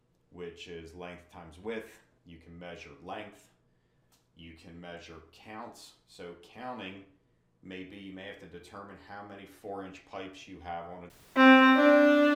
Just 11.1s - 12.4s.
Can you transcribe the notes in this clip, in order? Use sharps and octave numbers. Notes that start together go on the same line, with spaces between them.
C4
D4